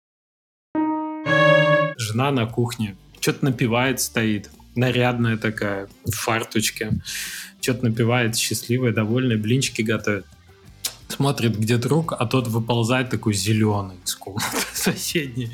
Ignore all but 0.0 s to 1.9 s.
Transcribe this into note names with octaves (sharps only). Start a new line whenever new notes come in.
D#4
D3 D#3 C#5 D5